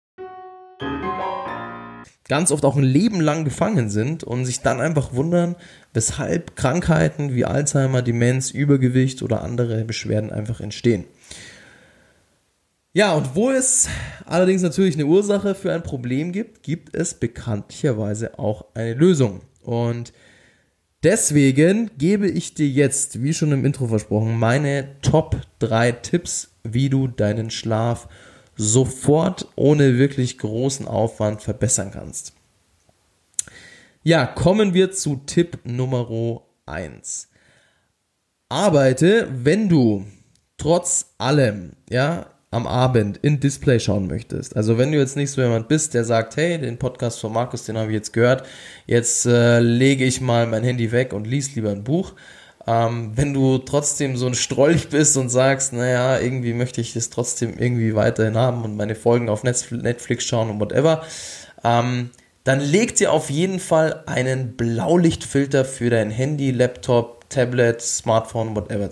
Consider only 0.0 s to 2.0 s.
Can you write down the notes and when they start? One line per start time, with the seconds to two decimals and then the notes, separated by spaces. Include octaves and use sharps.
0.18 F#4
0.80 D#2 C#3 G#6 G7
1.02 F#3 F#5 C6 C7
1.18 C5 C#5 G5 A#5 B5
1.45 A#1 F4 A6